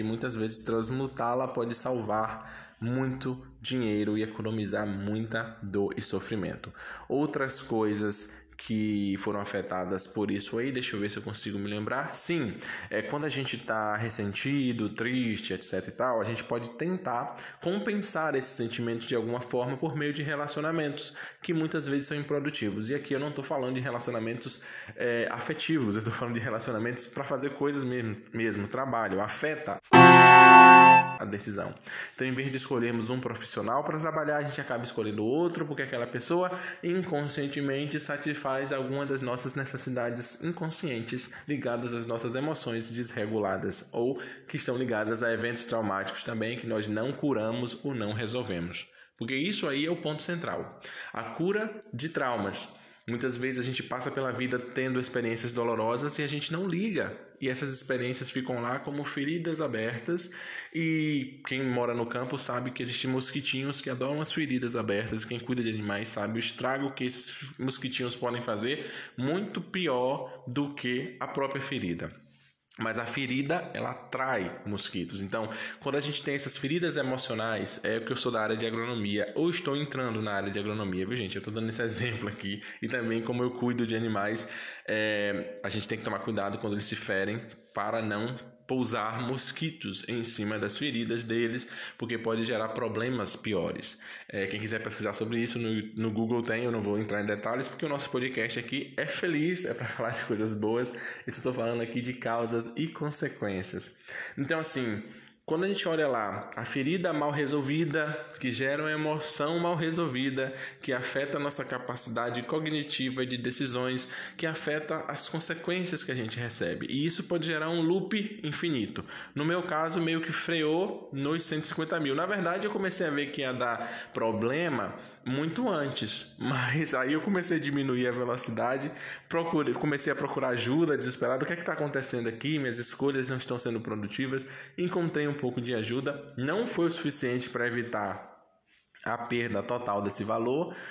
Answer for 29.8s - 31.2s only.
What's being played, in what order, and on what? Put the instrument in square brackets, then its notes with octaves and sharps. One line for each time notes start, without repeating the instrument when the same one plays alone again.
[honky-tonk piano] C3 F3 [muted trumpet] F#4 [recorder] A5